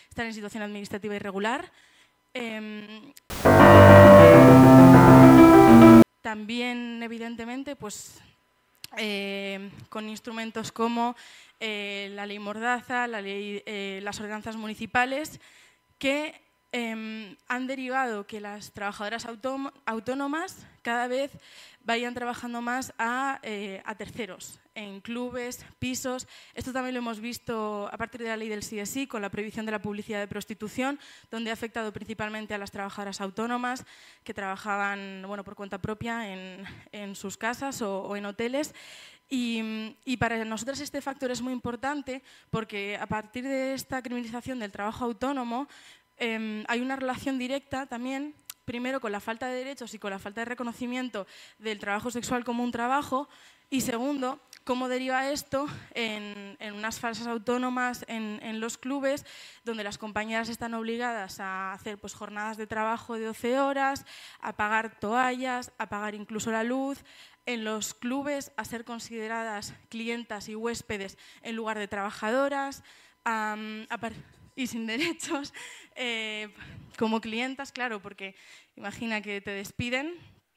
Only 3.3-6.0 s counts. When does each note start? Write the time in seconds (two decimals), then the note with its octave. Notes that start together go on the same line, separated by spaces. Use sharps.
3.45 G1
3.59 G2
3.74 G1
3.89 G2
4.05 G2
4.18 E3
4.33 C3
4.48 C3
4.63 C3
4.78 F3
4.94 C2
5.08 C3
5.23 E4
5.38 E4
5.53 G4
5.67 A#2
5.81 E4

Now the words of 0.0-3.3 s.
están en situación administrativa irregular. Em,